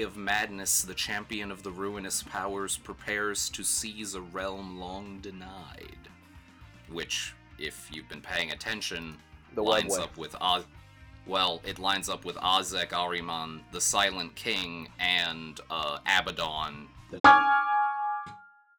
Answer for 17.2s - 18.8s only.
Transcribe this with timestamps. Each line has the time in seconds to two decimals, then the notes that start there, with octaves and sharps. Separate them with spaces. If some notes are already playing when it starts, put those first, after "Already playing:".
17.24 G#5 C#6 D6 F6 G#6